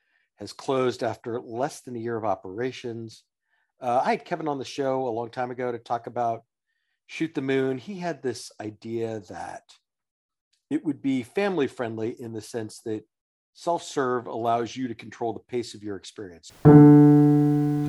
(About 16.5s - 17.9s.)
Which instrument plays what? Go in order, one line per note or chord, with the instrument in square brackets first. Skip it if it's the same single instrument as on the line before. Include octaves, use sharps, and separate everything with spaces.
[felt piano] D3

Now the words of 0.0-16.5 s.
has closed after less than a year of operations. Uh, I had Kevin on the show a long time ago to talk about Shoot the Moon. He had this idea that it would be family friendly in the sense that self serve allows you to control the pace of your experience.